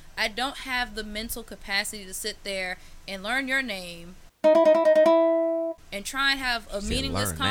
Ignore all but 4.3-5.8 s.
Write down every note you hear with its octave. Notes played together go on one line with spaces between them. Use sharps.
D#4
E4
D#4
E4
D#4
D#4
E4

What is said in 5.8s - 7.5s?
and try and have a meaningless learn name.